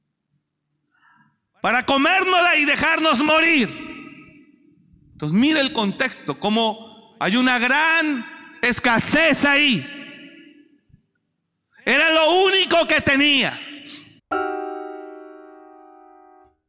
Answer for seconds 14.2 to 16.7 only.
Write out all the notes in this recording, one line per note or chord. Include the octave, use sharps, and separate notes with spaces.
D#4 F#4 G4 F#5 E6 F6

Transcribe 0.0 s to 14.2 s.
Para comérnosla y dejarnos morir. Entonces mire el contexto, como hay una gran escasez ahí. Era lo único que tenía.